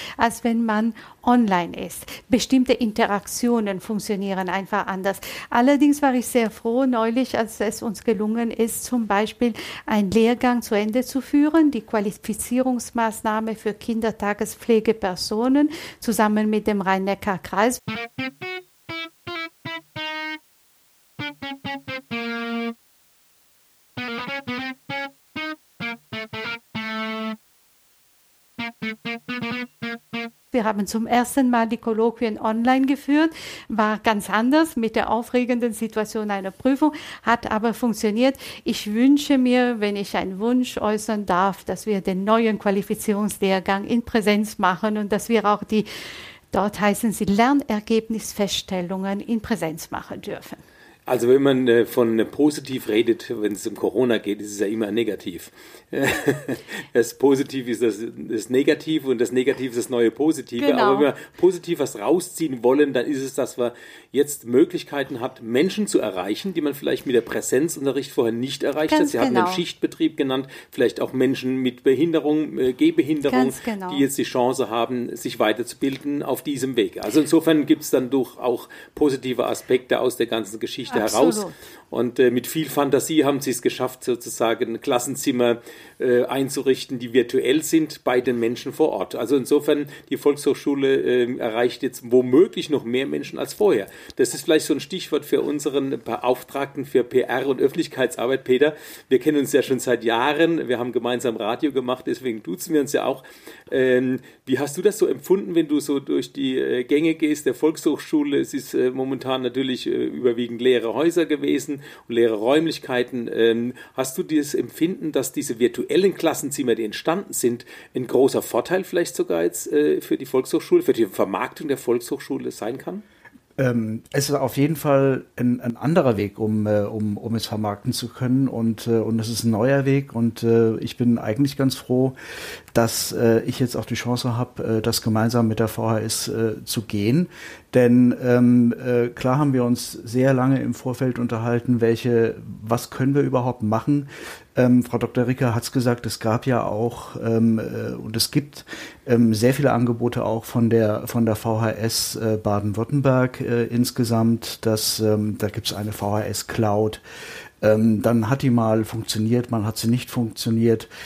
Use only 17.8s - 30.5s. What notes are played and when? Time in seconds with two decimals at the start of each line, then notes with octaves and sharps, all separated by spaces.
17.88 A3
17.96 A#3
18.19 C4
18.43 F#4
18.89 E4
19.28 F4
19.36 E4
19.66 E4
19.96 D#4
21.20 D4
21.43 C#4
21.66 C#4
21.89 C4
22.13 A#3
23.98 B3
24.08 A#3
24.18 B3
24.28 C#4
24.48 B3
24.59 C4
24.90 C#4
25.37 D#4
25.82 A#3
26.13 A3
26.34 A3
26.44 A#3
26.75 A3
28.59 A#3
28.83 A3
29.06 A#3
29.29 B3
29.43 A#3
29.52 B3
29.83 A#3
30.14 A#3